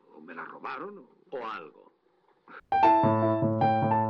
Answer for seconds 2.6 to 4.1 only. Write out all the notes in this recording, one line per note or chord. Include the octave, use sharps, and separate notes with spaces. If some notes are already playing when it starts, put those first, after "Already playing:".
G5
E4 A5
A2
E4
A2
A2 G5
A2
A5